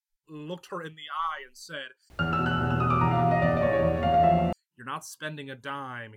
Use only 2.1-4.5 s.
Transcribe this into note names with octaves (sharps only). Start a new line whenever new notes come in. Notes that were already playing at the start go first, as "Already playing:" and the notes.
E2 F6
E6
B2
F#6
E2
E6
B2 D#6
D6
E2 A#5
F5
E2
D#5
E2 D5
D5
E2 C#5
C#5
E2 D5
E2 F5
F5
F3 E5